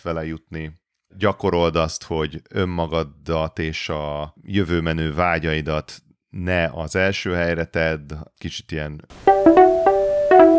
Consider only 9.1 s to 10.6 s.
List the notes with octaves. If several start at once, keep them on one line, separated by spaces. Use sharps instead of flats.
G4 D5
E4
F#4 E5
G4 D5
F#4 E5
E4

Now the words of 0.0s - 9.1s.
vele jutni, gyakorold azt, hogy önmagadat és a jövőmenő vágyaidat ne az első helyre tedd, kicsit ilyen,